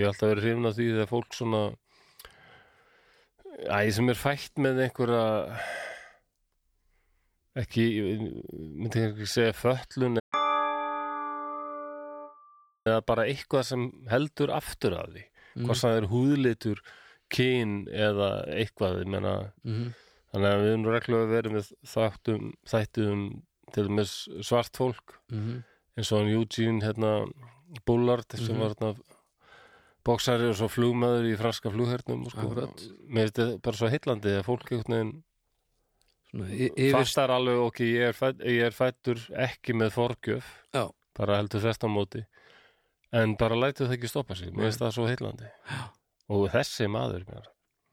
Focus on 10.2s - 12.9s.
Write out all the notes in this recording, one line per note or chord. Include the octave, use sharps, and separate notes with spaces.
D4 G#4 D6